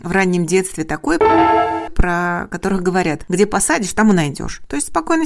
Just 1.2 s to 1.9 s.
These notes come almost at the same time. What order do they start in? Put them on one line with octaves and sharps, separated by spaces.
A4 A5 E4 G#5 F5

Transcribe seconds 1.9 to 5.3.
про которых говорят, где посадишь, там и найдешь. То есть спокойно